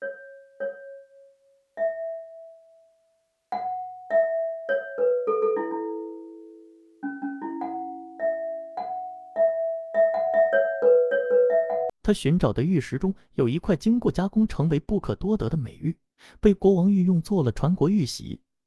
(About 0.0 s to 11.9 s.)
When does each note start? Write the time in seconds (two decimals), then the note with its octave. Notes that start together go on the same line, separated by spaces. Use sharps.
0.02 C#5
0.60 C#5
1.77 E5
3.52 F#5
4.11 E5
4.69 C#5
4.98 B4
5.27 A4
5.42 A4
5.56 E4
5.71 E4
7.03 C#4
7.22 C#4
7.42 E4
7.61 F#5
8.20 E5
8.77 F#5
9.36 E5
9.95 E5
10.14 F#5
10.34 E5
10.53 C#5
10.82 B4
11.11 C#5
11.31 B4
11.50 E5
11.70 F#5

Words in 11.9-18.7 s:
他寻找的玉石中有一块经过加工，成为不可多得的美玉，被国王御用做了传国玉玺。